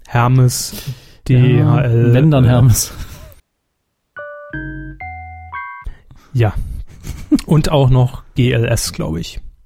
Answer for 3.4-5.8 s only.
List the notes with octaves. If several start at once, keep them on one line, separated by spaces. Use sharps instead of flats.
D5 D6 F#6
G1 C#3 D#4 G6 G#6
E2 F#5 C7
B5 C#6 G6 C7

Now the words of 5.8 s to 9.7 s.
Ja. Und auch noch GLS, glaube ich.